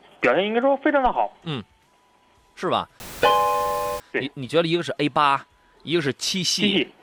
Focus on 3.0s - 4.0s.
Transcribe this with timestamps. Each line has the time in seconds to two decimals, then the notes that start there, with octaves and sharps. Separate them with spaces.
3.23 B4 D5 G#5 C6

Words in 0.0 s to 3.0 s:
表现应该说非常的好。嗯，是吧？